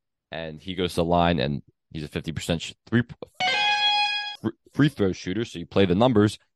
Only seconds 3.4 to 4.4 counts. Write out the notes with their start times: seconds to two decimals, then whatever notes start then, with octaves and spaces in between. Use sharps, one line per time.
3.41 F#5
3.47 C5
3.54 G#5